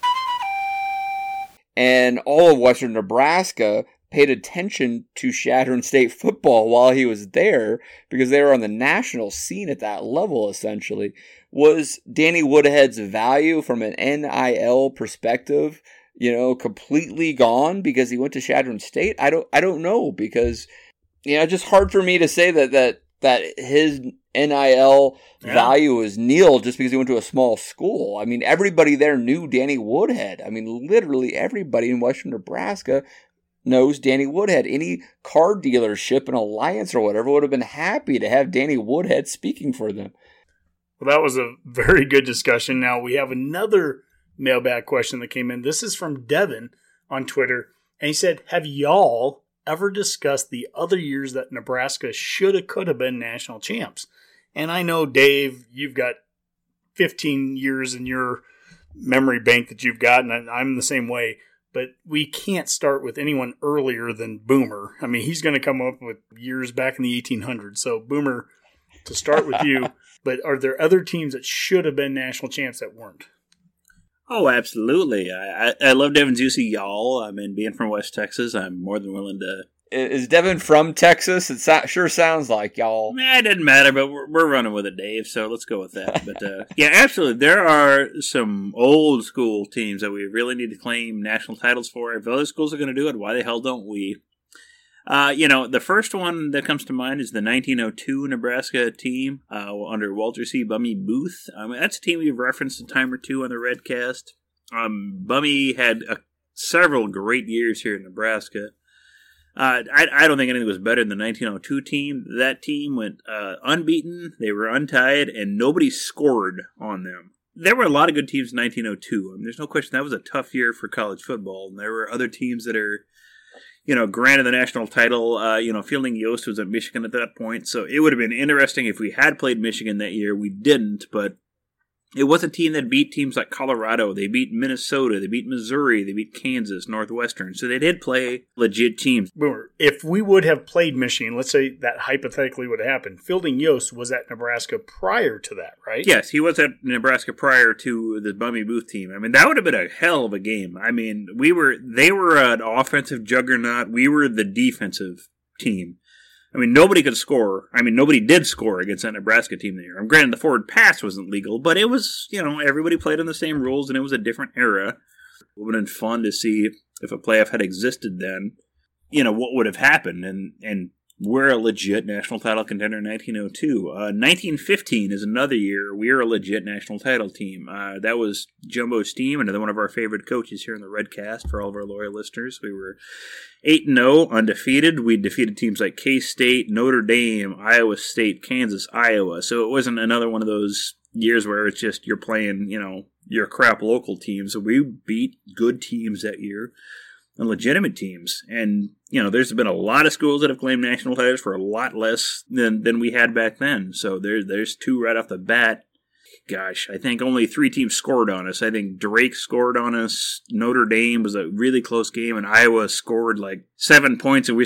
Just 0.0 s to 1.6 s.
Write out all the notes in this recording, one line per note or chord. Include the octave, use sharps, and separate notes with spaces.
B5
C6
B5
B5
G5